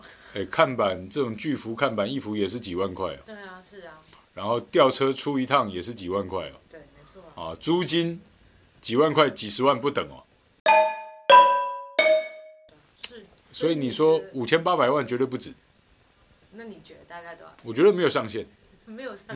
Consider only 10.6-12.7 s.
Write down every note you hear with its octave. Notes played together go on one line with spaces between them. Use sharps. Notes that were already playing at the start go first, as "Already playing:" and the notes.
D#5 A5
C#5 B5
D#5 C#7